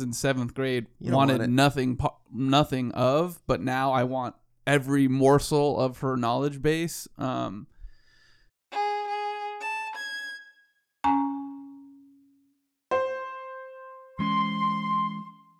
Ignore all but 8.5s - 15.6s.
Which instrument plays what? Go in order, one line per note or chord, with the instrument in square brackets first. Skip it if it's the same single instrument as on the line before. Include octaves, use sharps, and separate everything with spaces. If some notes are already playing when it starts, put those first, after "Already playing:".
[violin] G#4
G#4
A5
G#6
[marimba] C#4 G#5 A#5
[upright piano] C5
[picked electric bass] E3 G#3 C#4 [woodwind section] C6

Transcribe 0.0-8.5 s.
in 7th grade wanted want nothing nothing of, but now I want every morsel of her knowledge base um